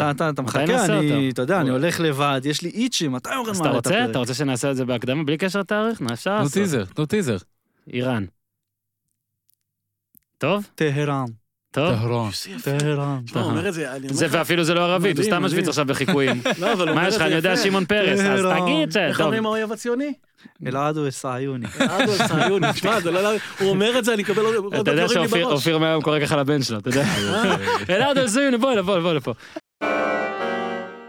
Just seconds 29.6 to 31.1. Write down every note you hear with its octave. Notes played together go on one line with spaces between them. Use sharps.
G#2 F3 A3 D4 G4
A2 F#3 A#3